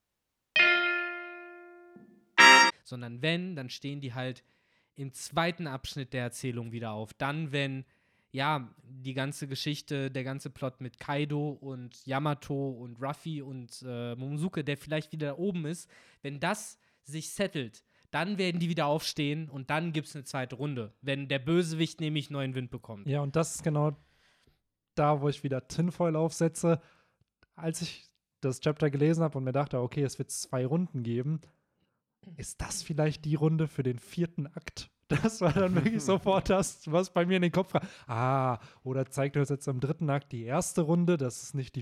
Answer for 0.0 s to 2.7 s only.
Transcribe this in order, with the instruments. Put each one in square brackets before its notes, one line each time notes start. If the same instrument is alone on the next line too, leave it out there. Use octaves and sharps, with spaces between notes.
[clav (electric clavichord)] F4 D#5
[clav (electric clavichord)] G3 C4 E4 [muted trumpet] A#5